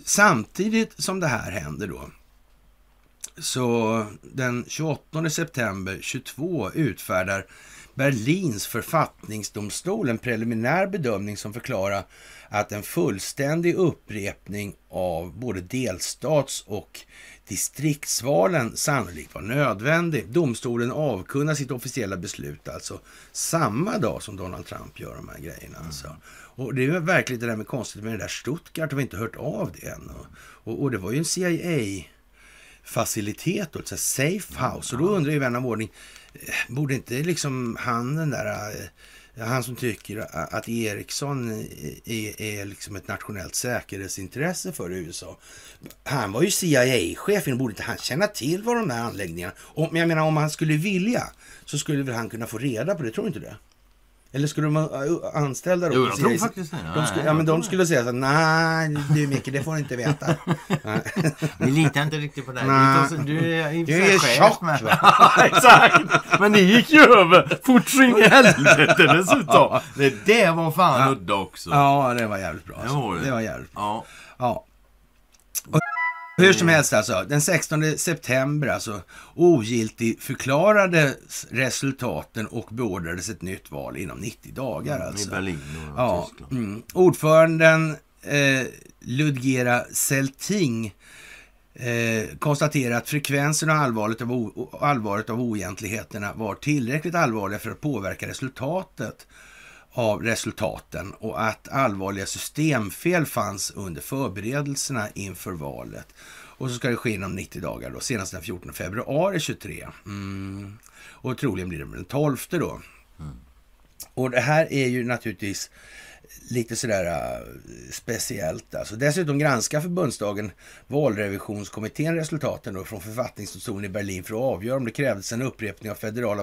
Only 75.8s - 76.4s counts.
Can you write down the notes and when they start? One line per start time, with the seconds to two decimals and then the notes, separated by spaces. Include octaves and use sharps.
75.81 F5
75.86 G#5
75.91 E6
75.96 B5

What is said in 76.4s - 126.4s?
hur som helst alltså, den 16 september alltså ogiltig förklarades resultaten och beordrades ett nytt val inom 90 dagar I alltså. Berlin och Ja, Tyskland. mm. Ordföranden eh, Ludgera Selting eh, konstatera att frekvensen och allvaret av, o, allvaret av oegentligheterna var tillräckligt allvarliga för att påverka resultatet av resultaten och att allvarliga systemfel fanns under förberedelserna inför valet. Och så ska det ske inom 90 dagar då, senast den 14 februari 23. Mm. Och troligen blir det den 12 då. Mm. Och det här är ju naturligtvis lite sådär uh, speciellt. Alltså. Dessutom granskar förbundsdagen valrevisionskommittén resultaten då från författningsdomstolen i Berlin för att avgöra om det krävdes en upprepning av federala